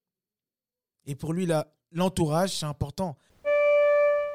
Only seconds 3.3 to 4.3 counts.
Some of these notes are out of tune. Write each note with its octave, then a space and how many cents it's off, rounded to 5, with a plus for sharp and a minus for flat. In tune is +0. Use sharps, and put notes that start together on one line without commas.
D5 -10